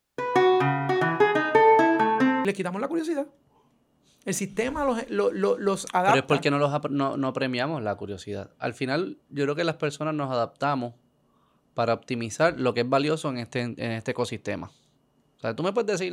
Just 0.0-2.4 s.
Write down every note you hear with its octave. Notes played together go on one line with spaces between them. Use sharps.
B4
F#4
C#3
F#4
E3
G#4
D#4
A4
E4
A3
C4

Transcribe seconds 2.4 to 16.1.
les quitamos la curiosidad. El sistema los, los, adapta. Pero es porque no, los, no, premiamos la curiosidad. Al final, yo creo que las personas nos adaptamos para optimizar lo que es valioso en este, en este ecosistema. O sea, tú me puedes decir,